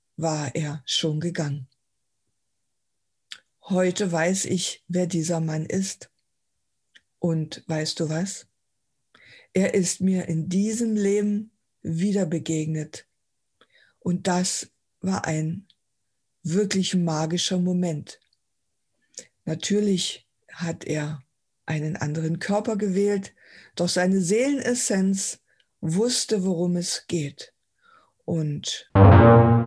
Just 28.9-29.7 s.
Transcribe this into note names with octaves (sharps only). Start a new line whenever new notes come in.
G2
F2
A#2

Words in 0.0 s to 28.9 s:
war er schon gegangen. Heute weiß ich, wer dieser Mann ist. Und weißt du was? Er ist mir in diesem Leben wieder begegnet. Und das war ein wirklich magischer Moment. Natürlich hat er einen anderen Körper gewählt, doch seine Seelenessenz wusste, worum es geht. Und